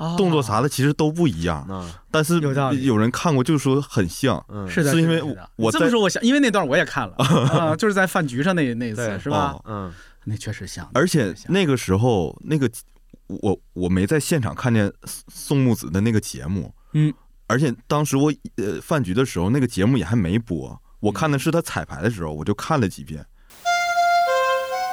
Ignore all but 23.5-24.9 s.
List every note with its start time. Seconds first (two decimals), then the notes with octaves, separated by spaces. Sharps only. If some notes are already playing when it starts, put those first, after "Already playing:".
23.65 F5
23.95 F5
24.26 C5
24.71 F#5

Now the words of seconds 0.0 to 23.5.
动作啥的其实都不一样，啊，但是有人看过就说很像，嗯，是的，是因为我在这么说，我想，因为那段我也看了啊，就是在饭局上那那次是吧哦？嗯。那确实像，而且那个时候那个我我没在现场看见宋木子的那个节目，嗯，而且当时我呃饭局的时候那个节目也还没播，我看的是他彩排的时候，我就看了几遍，